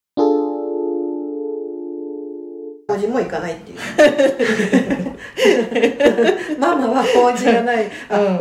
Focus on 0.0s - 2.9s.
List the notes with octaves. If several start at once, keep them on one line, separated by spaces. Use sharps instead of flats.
D4 F4 G#4 A4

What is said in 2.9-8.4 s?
法事も行かないっていう。ママは法事がない、あうん。